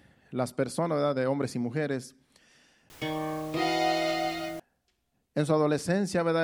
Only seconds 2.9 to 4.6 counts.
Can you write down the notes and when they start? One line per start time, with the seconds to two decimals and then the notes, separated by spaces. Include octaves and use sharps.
3.01 D#3 D5 C#6
3.54 E3 F#4 D#5 F5 F#5